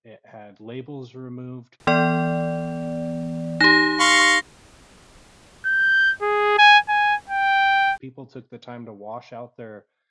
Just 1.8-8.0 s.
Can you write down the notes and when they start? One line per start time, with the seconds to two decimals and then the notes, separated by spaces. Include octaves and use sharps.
1.87 E3 B3 D5
3.61 D#4 G4 A#6
4.00 F5 C6 C#6
5.66 G6
6.21 G#4
6.58 G#5
6.88 G#5
7.29 G5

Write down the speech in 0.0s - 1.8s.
It had labels removed.